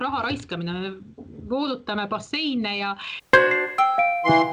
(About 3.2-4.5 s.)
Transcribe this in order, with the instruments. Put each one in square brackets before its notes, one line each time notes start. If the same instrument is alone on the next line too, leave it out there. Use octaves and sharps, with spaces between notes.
[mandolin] D4 F#4 G6 [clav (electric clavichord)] C5 [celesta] G#6
[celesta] C7
[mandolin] G5 [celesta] E6
[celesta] F5 D7
[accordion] E3 C6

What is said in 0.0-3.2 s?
raha raiskamine. me voolutame basseine ja,